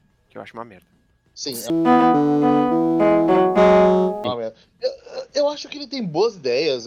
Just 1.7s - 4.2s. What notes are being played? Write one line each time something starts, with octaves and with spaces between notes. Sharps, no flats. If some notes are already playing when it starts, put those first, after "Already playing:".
Already playing: E3
B3
D3
B3
E3
G#3
F#3
F#3 G#3